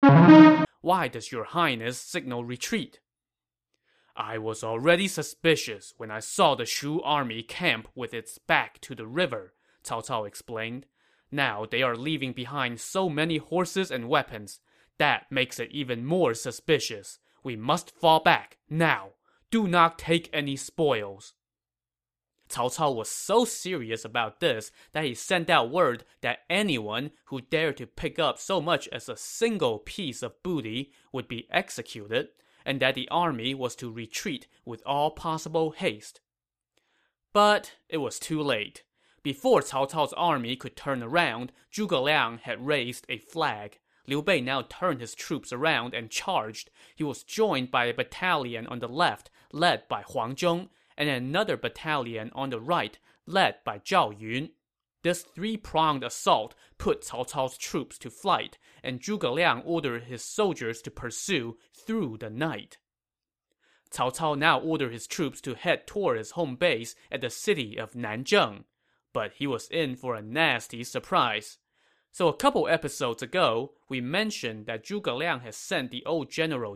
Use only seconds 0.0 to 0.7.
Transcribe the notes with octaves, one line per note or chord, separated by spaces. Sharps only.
C#4
C#3
E3
F3
D#4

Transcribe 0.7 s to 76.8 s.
Why does your highness signal retreat? I was already suspicious when I saw the Shu army camp with its back to the river, Cao Cao explained. Now they are leaving behind so many horses and weapons. That makes it even more suspicious. We must fall back, now. Do not take any spoils. Cao Cao was so serious about this that he sent out word that anyone who dared to pick up so much as a single piece of booty would be executed, and that the army was to retreat with all possible haste. But it was too late. Before Cao Cao's army could turn around, Zhuge Liang had raised a flag. Liu Bei now turned his troops around and charged. He was joined by a battalion on the left, led by Huang Zhong, and another battalion on the right, led by Zhao Yun. This three-pronged assault put Cao Cao's troops to flight, and Zhuge Liang ordered his soldiers to pursue through the night. Cao Cao now ordered his troops to head toward his home base at the city of Nanzheng but he was in for a nasty surprise. So a couple episodes ago, we mentioned that Zhuge Liang had sent the old general